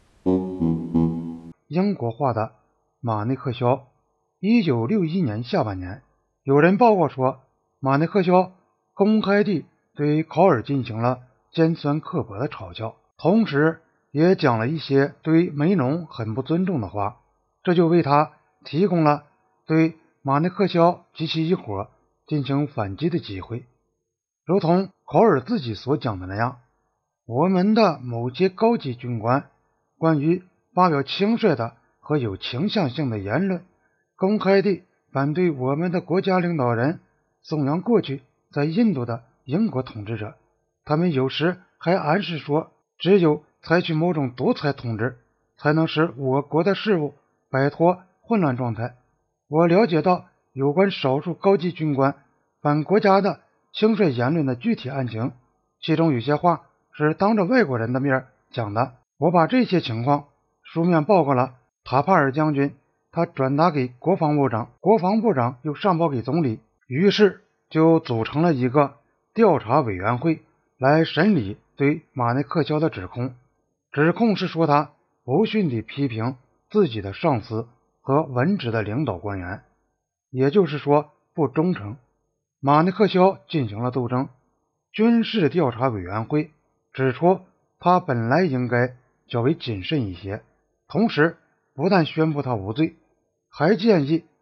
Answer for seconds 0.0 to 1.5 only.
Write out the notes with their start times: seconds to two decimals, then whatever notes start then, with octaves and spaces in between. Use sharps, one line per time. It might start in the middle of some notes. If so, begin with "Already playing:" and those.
0.25 F#2
0.60 E2
0.94 E2